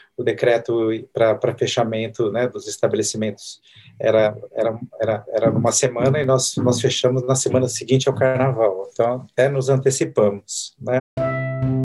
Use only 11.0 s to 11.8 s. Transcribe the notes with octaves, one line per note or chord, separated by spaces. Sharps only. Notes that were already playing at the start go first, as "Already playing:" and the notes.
C3 E5
C3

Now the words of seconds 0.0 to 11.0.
o decreto para fechamento né, dos estabelecimentos era, era, era, era uma semana e nós, nós fechamos na semana seguinte ao carnaval. Então, até nos antecipamos, né?